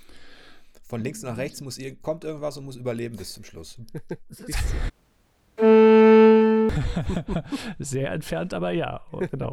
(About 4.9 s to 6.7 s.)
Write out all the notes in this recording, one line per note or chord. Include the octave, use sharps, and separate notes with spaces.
A3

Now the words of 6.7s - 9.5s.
Sehr entfernt, aber ja, genau.